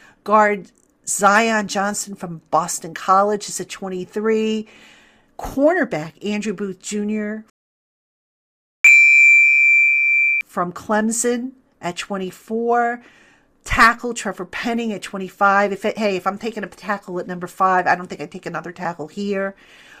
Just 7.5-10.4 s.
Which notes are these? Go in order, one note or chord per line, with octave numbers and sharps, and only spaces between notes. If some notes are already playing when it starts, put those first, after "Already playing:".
D7 D#7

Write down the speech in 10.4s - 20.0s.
from Clemson at 24. Tackle Trevor Penning at 25. If it, hey, if I'm taking a tackle at number five, I don't think I'd take another tackle here.